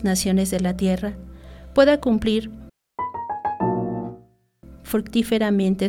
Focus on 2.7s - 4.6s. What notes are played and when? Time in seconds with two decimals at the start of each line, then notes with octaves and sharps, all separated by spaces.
2.99 B5
3.14 A#5
3.29 G#5
3.45 G#5
3.60 B1 A#2 F#3 A5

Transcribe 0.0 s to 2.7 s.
naciones de la tierra pueda cumplir